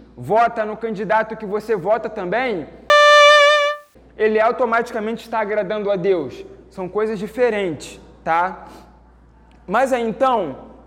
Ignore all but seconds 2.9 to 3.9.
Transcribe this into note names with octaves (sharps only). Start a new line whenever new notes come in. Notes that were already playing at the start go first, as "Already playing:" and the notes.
Already playing: D5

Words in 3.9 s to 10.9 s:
ele automaticamente está agradando a Deus. São coisas diferentes, tá? Mas aí então,